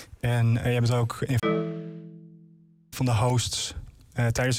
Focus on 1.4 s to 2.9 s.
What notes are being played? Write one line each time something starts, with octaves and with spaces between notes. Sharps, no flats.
E3 F3 G#3 E4 A4